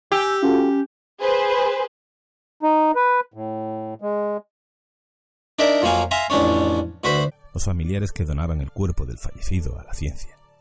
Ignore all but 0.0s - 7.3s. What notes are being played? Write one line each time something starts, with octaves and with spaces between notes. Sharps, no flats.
G4 G#5 E6
C#4 F4 F#4 A4
G#4 B4 C5
D#4
B4
A2
G#3
D4 D#4 A#4 D5 E5
F2 F3 F#3 A#3 F5 G#5
E5 F5 G#5 A#5 C6
A1 F2 C#4 D4 C#5
D2 F#4 B4 C5 B5